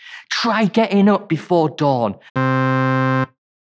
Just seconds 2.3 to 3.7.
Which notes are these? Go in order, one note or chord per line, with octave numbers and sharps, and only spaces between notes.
C3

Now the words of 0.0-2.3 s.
Try getting up before dawn.